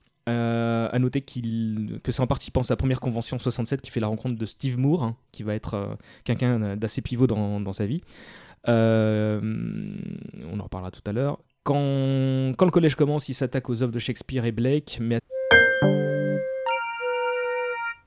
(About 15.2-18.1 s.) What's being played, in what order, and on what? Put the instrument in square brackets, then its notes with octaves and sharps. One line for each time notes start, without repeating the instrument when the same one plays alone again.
[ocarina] C5
[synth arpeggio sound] A#4 [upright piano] G6 C7
[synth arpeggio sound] D3 G3
A#5 F6 D7
[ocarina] B4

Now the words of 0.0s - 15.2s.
Euh, à noter que c'est en participant à sa première convention 67 qui fait la rencontre de Steve Moore, hein, qui va être quelqu'un d'assez pivot dans, dans sa vie. On en reparlera tout à l'heure. Quand, quand le collège commence, il s'attaque aux œuvres de Shakespeare et Blake, mais à